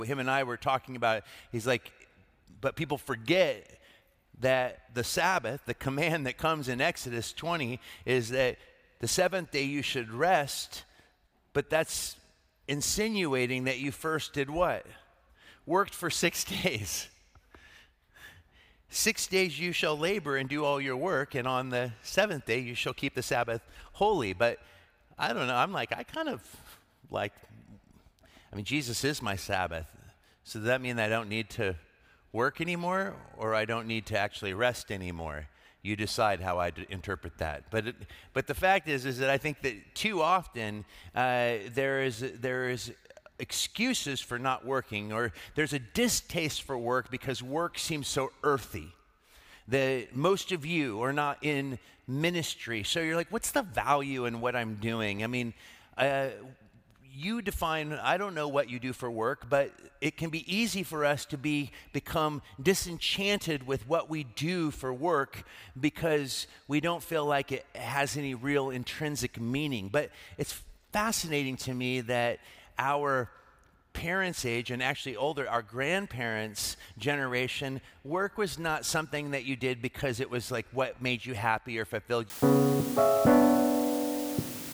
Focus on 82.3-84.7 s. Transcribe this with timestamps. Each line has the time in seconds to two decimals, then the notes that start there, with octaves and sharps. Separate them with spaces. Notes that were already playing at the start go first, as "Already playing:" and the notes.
82.42 C#3 B3
82.96 G#4 C#5 E5 F5
83.27 B3 D4 C#5 E5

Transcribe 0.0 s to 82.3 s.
But him and I were talking about. He's like, but people forget that the Sabbath, the command that comes in Exodus 20, is that the seventh day you should rest, but that's insinuating that you first did what? Worked for six days. Six days you shall labor and do all your work, and on the seventh day you shall keep the Sabbath holy. But I don't know, I'm like, I kind of like, I mean, Jesus is my Sabbath. So does that mean I don't need to work anymore or I don't need to actually rest anymore. You decide how I interpret that. But, but the fact is, is that I think that too often uh, there, is, there is excuses for not working or there's a distaste for work because work seems so earthy that most of you are not in ministry. So you're like, what's the value in what I'm doing? I mean, uh, you define i don't know what you do for work but it can be easy for us to be become disenchanted with what we do for work because we don't feel like it has any real intrinsic meaning but it's fascinating to me that our parents' age and actually older, our grandparents' generation, work was not something that you did because it was like what made you happy or fulfilled.